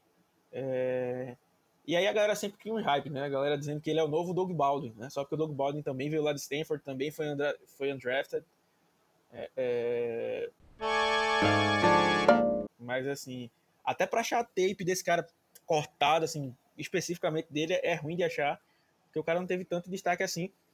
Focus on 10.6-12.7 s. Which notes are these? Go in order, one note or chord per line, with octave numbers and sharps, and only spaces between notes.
A3 D5 G#5 C#6
G#2 F5
D3 F3 D4
A#3 D5